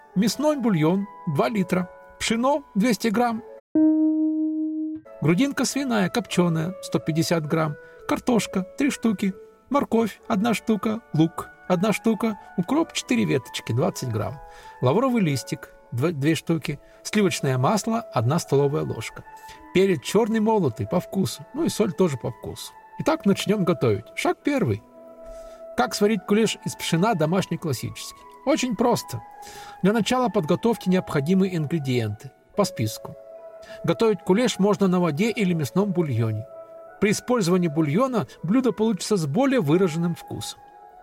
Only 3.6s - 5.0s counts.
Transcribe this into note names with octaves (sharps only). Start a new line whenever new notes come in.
D#4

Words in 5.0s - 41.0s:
грудинка свиная копченая 150 грамм, картошка 3 штуки, морковь 1 штука, лук 1 штука, укроп 4 веточки 20 грамм, лавровый листик 2, 2 штуки, сливочное масло 1 столовая ложка, перец черный молотый по вкусу, ну и соль тоже по вкусу. Итак, начнем готовить. Шаг первый. Как сварить кулеш из пшена домашний классический? Очень просто. Для начала подготовьте необходимые ингредиенты по списку. Готовить кулеш можно на воде или мясном бульоне. При использовании бульона блюдо получится с более выраженным вкусом.